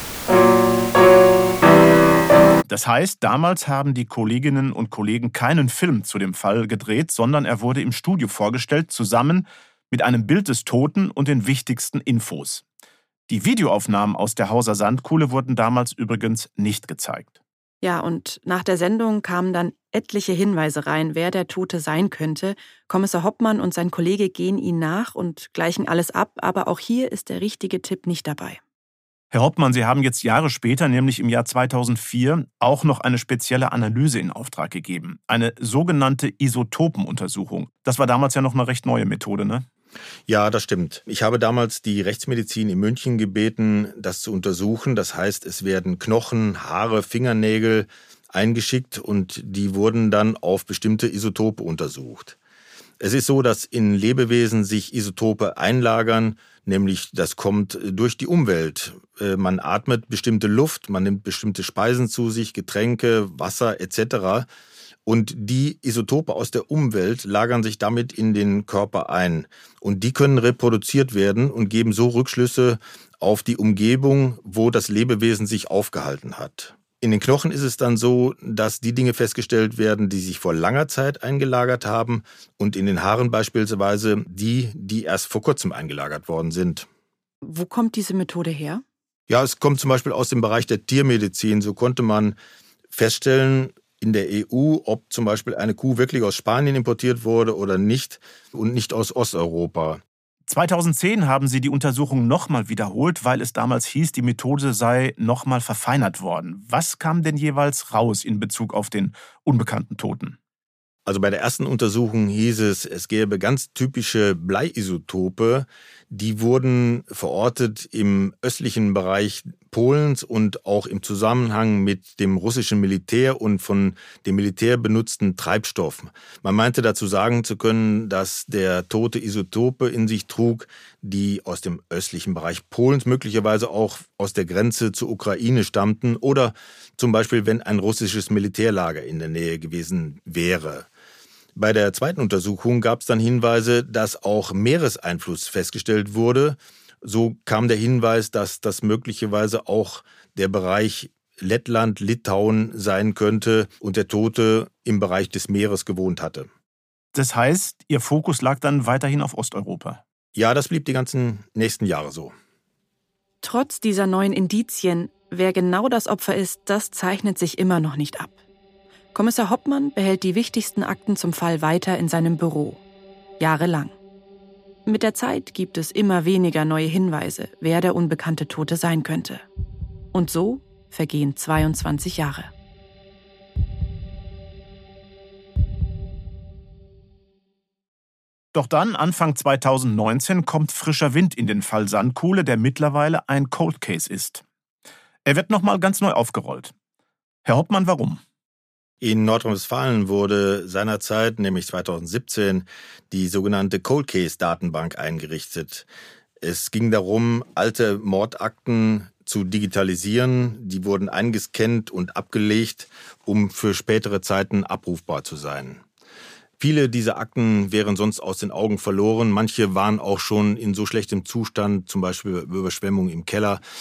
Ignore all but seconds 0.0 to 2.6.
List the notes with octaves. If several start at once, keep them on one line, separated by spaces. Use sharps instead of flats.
A#2 F#3 A#3
A#2 F#3 A#3 C#5
E2 C3 E3 G3
E2 C3 E3 G3 D5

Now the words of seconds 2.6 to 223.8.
Das heißt, damals haben die Kolleginnen und Kollegen keinen Film zu dem Fall gedreht, sondern er wurde im Studio vorgestellt, zusammen mit einem Bild des Toten und den wichtigsten Infos. Die Videoaufnahmen aus der Hauser Sandkuhle wurden damals übrigens nicht gezeigt. Ja, und nach der Sendung kamen dann etliche Hinweise rein, wer der Tote sein könnte. Kommissar Hoppmann und sein Kollege gehen ihn nach und gleichen alles ab, aber auch hier ist der richtige Tipp nicht dabei. Herr Hoppmann, Sie haben jetzt Jahre später, nämlich im Jahr 2004, auch noch eine spezielle Analyse in Auftrag gegeben. Eine sogenannte Isotopenuntersuchung. Das war damals ja noch eine recht neue Methode, ne? Ja, das stimmt. Ich habe damals die Rechtsmedizin in München gebeten, das zu untersuchen. Das heißt, es werden Knochen, Haare, Fingernägel eingeschickt und die wurden dann auf bestimmte Isotope untersucht. Es ist so, dass in Lebewesen sich Isotope einlagern, nämlich das kommt durch die Umwelt. Äh, man atmet bestimmte Luft, man nimmt bestimmte Speisen zu sich, Getränke, Wasser etc. Und die Isotope aus der Umwelt lagern sich damit in den Körper ein. Und die können reproduziert werden und geben so Rückschlüsse auf die Umgebung, wo das Lebewesen sich aufgehalten hat. In den Knochen ist es dann so, dass die Dinge festgestellt werden, die sich vor langer Zeit eingelagert haben und in den Haaren beispielsweise die, die erst vor kurzem eingelagert worden sind. Wo kommt diese Methode her? Ja, es kommt zum Beispiel aus dem Bereich der Tiermedizin. So konnte man feststellen, in der EU, ob zum Beispiel eine Kuh wirklich aus Spanien importiert wurde oder nicht und nicht aus Osteuropa. 2010 haben sie die Untersuchung nochmal wiederholt, weil es damals hieß, die Methode sei nochmal verfeinert worden. Was kam denn jeweils raus in Bezug auf den unbekannten Toten? Also bei der ersten Untersuchung hieß es, es gäbe ganz typische Bleiisotope, die wurden verortet im östlichen Bereich Polens und auch im Zusammenhang mit dem russischen Militär und von dem Militär benutzten Treibstoff. Man meinte dazu sagen zu können, dass der tote Isotope in sich trug, die aus dem östlichen Bereich Polens, möglicherweise auch aus der Grenze zur Ukraine stammten oder zum Beispiel, wenn ein russisches Militärlager in der Nähe gewesen wäre. Bei der zweiten Untersuchung gab es dann Hinweise, dass auch Meereseinfluss festgestellt wurde. So kam der Hinweis, dass das möglicherweise auch der Bereich Lettland, Litauen sein könnte und der Tote im Bereich des Meeres gewohnt hatte. Das heißt, Ihr Fokus lag dann weiterhin auf Osteuropa? Ja, das blieb die ganzen nächsten Jahre so. Trotz dieser neuen Indizien, wer genau das Opfer ist, das zeichnet sich immer noch nicht ab. Kommissar Hoppmann behält die wichtigsten Akten zum Fall weiter in seinem Büro. Jahrelang. Mit der Zeit gibt es immer weniger neue Hinweise, wer der unbekannte Tote sein könnte. Und so vergehen 22 Jahre. Doch dann, Anfang 2019, kommt frischer Wind in den Fall Sandkuhle, der mittlerweile ein Cold Case ist. Er wird nochmal ganz neu aufgerollt. Herr Hoppmann, warum? In Nordrhein-Westfalen wurde seinerzeit, nämlich 2017, die sogenannte Cold Case Datenbank eingerichtet. Es ging darum, alte Mordakten zu digitalisieren. Die wurden eingescannt und abgelegt, um für spätere Zeiten abrufbar zu sein. Viele dieser Akten wären sonst aus den Augen verloren. Manche waren auch schon in so schlechtem Zustand, zum Beispiel Überschwemmung im Keller,